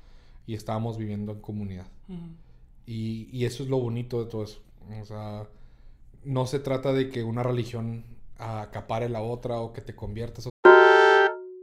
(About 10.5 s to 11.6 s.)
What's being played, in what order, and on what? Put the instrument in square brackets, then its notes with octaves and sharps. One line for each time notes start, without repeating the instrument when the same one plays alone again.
[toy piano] F#4 [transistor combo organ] G4 [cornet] A4 [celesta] D#5 A#5 F6